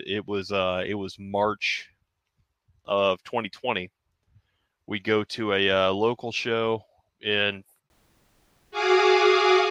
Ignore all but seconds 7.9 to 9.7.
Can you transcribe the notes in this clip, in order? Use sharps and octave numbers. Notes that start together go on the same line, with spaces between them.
F#4 G#4 F5 G#5 D6 D#6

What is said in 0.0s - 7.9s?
It was uh it was March of 2020. We go to a uh, local show in